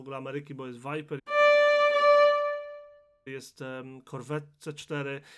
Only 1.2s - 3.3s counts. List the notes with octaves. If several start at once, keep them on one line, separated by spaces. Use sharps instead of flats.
D5
D5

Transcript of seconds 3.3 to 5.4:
jest um, Corvette C4,